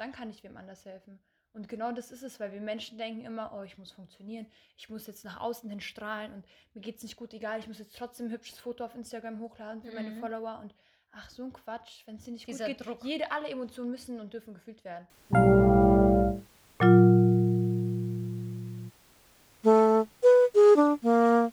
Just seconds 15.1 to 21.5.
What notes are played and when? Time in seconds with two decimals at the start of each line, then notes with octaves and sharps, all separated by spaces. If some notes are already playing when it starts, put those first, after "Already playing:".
15.33 B1 A2 G3 F5
16.80 A#2 F#3 F4
19.64 A3
20.23 B4
20.55 G#4
20.76 D4
21.03 A#3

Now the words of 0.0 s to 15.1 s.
dann kann ich wem anders helfen. Und genau das ist es, weil wir Menschen denken immer, oh, ich muss funktionieren, ich muss jetzt nach außen hin strahlen und mir geht es nicht gut, egal, ich muss jetzt trotzdem ein hübsches Foto auf Instagram hochladen für meine Mhm. Follower und ach, so ein Quatsch, wenn es dir nicht Dieser gut geht. Druck. Jede, alle Emotionen müssen und dürfen gefühlt werden.